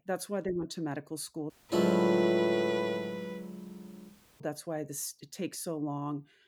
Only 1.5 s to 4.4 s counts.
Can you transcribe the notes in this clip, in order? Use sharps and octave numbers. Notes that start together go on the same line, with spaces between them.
A2 D3 F3 F#3 G#3 E4 F4 B4